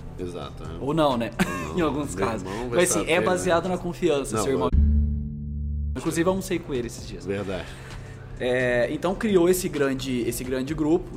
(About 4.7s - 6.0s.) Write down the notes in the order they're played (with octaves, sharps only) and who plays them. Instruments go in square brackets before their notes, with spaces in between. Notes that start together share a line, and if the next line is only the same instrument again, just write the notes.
[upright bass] G#1 D2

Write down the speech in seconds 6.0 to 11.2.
Inclusive, eu almocei com ele esses dias. Verdade. É, então criou esse grande, esse grande grupo.